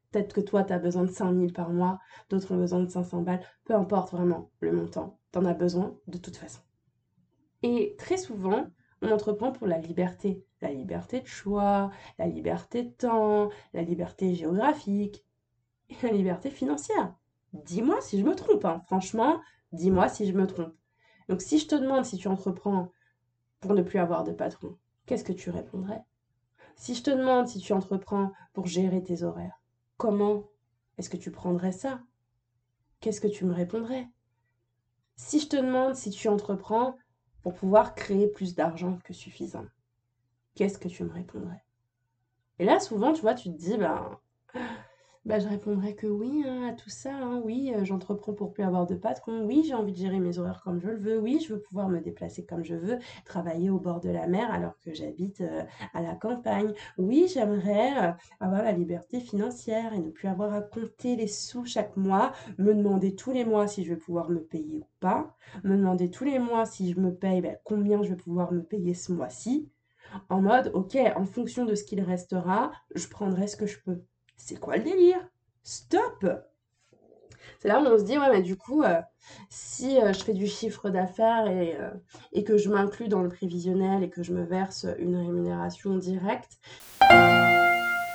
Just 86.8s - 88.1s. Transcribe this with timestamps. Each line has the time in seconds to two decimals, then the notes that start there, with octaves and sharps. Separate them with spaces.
87.01 G5
87.10 A#2 F3 F5